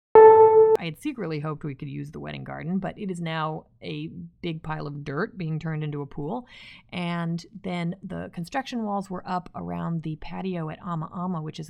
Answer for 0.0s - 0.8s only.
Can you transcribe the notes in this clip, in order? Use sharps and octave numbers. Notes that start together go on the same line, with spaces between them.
A4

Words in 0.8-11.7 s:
I had secretly hoped we could use the wedding garden, but it is now a big pile of dirt being turned into a pool. And then the construction walls were up around the patio at Ama Ama, which is